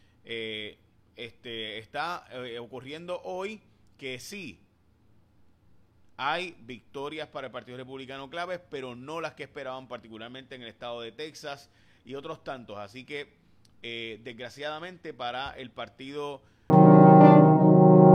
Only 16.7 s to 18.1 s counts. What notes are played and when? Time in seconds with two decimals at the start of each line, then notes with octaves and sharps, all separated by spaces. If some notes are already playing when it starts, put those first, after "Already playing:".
Already playing: C3 D#3 F#3
16.83 D4
17.19 D4
17.54 C3 D#3 F#3 D#4